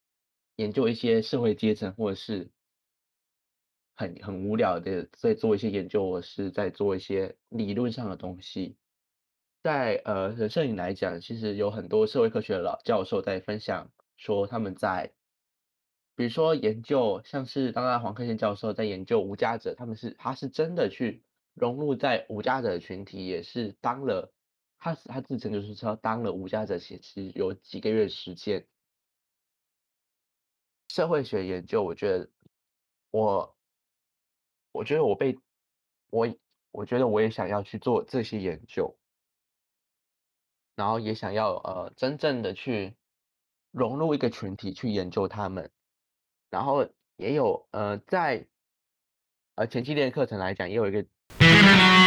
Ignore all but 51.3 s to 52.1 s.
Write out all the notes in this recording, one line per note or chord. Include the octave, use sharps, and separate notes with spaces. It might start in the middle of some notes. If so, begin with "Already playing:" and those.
E3
G#3
G3
F#3